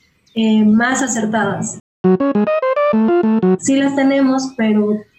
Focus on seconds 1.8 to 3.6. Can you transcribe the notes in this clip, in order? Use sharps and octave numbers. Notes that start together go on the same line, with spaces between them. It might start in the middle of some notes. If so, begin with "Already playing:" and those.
F#3
C#4
G#3
D#5
C5
D5
A3
F4
A3
F#3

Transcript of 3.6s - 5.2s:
Sí las tenemos, pero